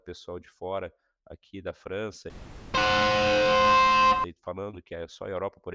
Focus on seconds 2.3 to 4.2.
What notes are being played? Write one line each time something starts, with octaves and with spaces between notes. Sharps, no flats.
C5 F#5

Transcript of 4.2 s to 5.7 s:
e falando que só a Europa, por